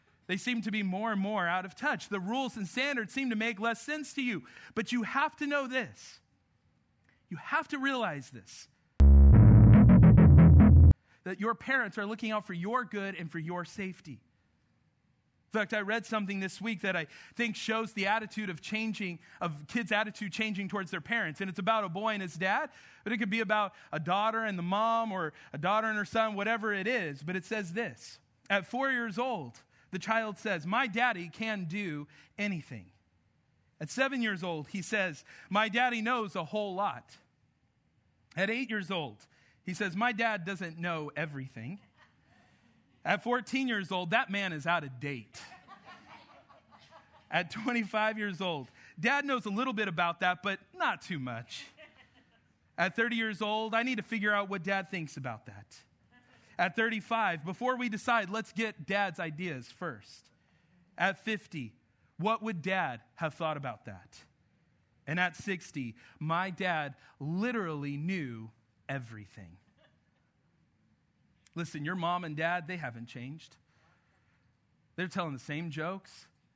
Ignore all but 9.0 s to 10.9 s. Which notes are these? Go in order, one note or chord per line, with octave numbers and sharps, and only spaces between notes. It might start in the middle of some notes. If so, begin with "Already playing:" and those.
Already playing: C#2
A#1 G#2
G#3 B3
F#3 A#3
E3 G#3
E1 E2 C#3 E3 G#3
E3 G#3
G#3 B3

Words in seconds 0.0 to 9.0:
they seem to be more and more out of touch. The rules and standards seem to make less sense to you. But you have to know this. You have to realize this